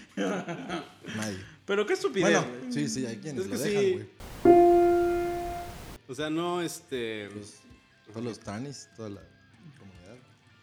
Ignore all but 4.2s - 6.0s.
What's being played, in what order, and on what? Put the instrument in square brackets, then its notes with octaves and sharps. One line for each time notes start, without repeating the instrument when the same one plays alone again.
[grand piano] F4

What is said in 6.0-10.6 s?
o sea, no, este... Los- Todos los tranis, toda la comunidad.